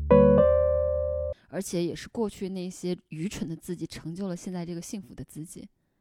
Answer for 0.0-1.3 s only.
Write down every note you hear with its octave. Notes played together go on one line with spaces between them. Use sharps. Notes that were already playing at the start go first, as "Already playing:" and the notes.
Already playing: D2
D3 G3 A#3 B4 C#5
D#2 C5 D5